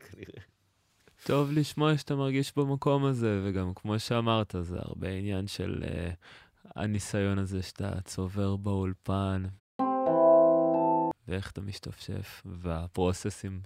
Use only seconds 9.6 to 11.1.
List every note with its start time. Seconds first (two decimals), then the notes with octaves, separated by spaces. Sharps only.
9.79 C4
10.06 E3
10.74 A5